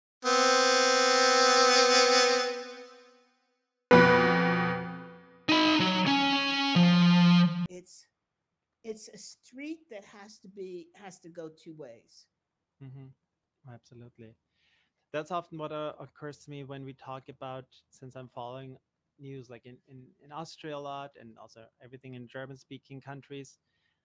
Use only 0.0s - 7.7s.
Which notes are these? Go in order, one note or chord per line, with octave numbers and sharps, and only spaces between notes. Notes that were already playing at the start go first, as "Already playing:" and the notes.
B3 C4
F2 B2 B4
D#4 B5
F#3
C#4
F3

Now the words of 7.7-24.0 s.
It's it's a street that has to be has to go two ways mm-hmm. absolutely that's often what uh, occurs to me when we talk about since i'm following news like in, in, in austria a lot and also everything in german speaking countries